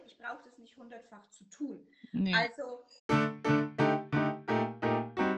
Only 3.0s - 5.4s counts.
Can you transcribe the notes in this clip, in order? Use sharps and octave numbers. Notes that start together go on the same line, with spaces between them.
D3 A3 D4 A4
D3 A3 D4 A4
D3 A3 D#4 G4
D3 A3 D#4 G4
A#2 A3 D#4 G4 A#4
A#2 A3 D#4 G4 A#4
G3 C4 D#4 F#4